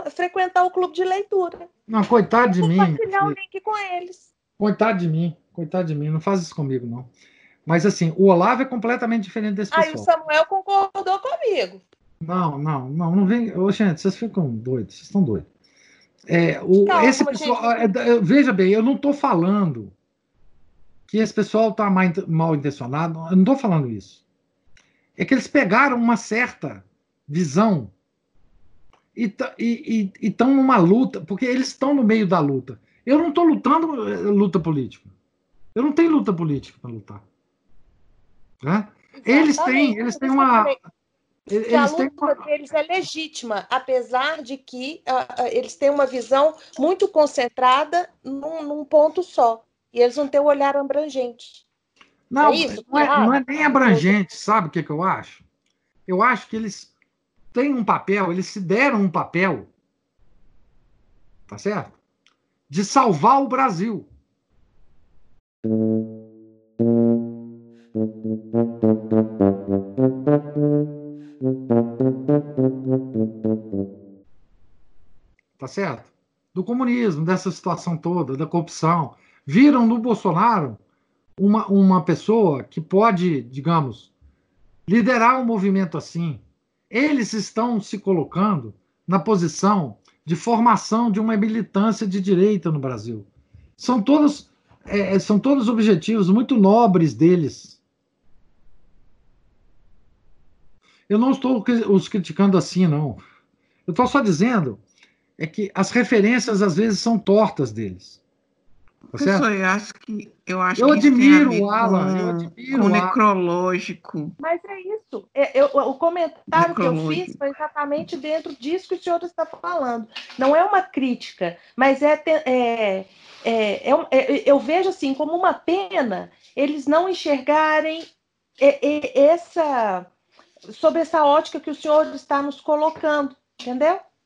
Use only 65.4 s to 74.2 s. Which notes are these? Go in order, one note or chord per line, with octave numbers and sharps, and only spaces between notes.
A2
A#2
A2
A2
A#2
A2
A2
G2
G2
C3
D3
D3
C3
A#2
C3
D3
C3
C3
A2
A2
G2